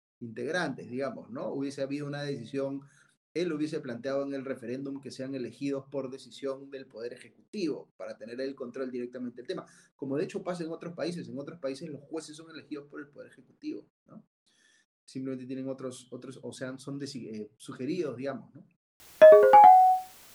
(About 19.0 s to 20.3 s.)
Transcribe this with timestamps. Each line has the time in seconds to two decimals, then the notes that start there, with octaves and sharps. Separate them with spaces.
19.22 D#5
19.32 G#4
19.43 C5
19.53 G#5
19.64 F#5